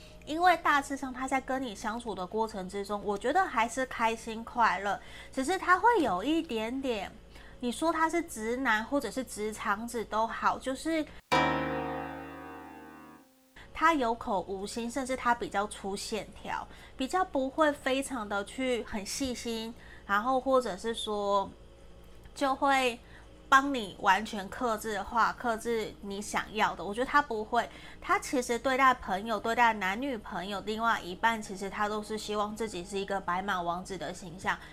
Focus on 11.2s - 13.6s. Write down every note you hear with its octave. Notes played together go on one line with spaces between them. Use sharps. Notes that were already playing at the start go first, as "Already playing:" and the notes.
D#2 C4 C#4 E4 A#4 D#5 F#5 B5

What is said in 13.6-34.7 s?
他有口无心，甚至他比较粗线条，比较不会非常的去很细心，然后或者是说就会帮你完全克制化、克制你想要的。我觉得他不会，他其实对待朋友、对待男女朋友，另外一半其实他都是希望自己是一个白马王子的形象。